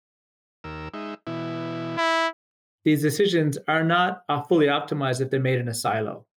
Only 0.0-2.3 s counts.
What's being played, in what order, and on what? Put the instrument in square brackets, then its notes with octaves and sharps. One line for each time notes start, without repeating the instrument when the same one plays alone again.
[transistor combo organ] D#2 A#4 E6
G#3 D#4 E5
B2 E3 E4
[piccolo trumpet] E4